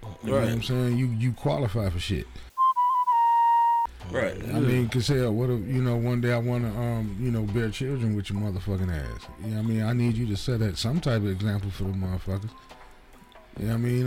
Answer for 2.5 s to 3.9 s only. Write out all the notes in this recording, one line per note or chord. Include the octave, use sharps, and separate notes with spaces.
C6
B5
C6
B5
B5
A#5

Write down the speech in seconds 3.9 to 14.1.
Right. I mean, cause hell, what if you know one day I want to um you know bear children with your motherfucking ass? You know what I mean? I need you to set that some type of example for the motherfuckers. You know what I mean?